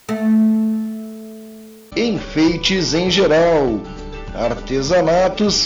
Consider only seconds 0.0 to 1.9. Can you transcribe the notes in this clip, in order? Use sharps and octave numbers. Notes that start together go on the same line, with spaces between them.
A3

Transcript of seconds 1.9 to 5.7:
enfeites em geral. Artesanatos